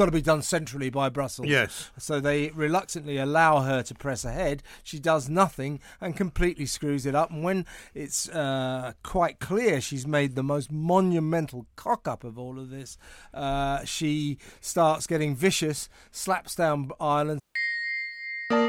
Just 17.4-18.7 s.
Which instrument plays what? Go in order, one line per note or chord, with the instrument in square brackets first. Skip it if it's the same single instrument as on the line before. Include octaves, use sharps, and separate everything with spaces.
[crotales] A#6 C7
[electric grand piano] A#3 D5 A5 [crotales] D#6